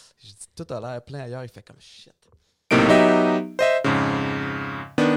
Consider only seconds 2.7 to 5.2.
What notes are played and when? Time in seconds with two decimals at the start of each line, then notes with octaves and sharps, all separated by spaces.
2.71 B1 A2 C3 A#3 D#4 D7
2.89 F#3 B3 D#4 G4 D#5 E5
3.59 C5 D#5 E5
3.84 F2 G#2 C#3
4.98 D#3 B3 D4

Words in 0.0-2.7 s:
Je dis, tout a l'air plein ailleurs. Il fait comme, shit.